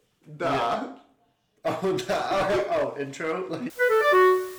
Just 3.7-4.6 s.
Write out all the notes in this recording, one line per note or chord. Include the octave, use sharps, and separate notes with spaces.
B4
A4
D5
F#4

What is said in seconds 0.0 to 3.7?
да. Oh, да. Oh, oh, intro? Like,